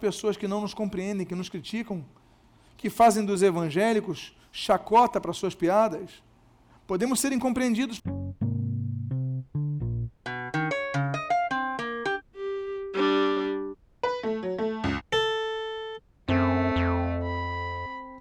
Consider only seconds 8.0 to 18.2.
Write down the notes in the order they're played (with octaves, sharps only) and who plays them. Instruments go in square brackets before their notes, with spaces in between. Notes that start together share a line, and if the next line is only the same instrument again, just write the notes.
[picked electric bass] F#1 C#3 C#4
G#2 C3 A#3
C3
D3
A#1 A#2
[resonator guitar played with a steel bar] B2
D#3
C#5
C#3
D#5
F5
C4
A#3
G4
[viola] G4
G3 D4
[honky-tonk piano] B4
A3
F#3
A3
C#2
[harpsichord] A4
[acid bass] F#2 [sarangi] A3 [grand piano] C4
[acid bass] F2
[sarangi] B5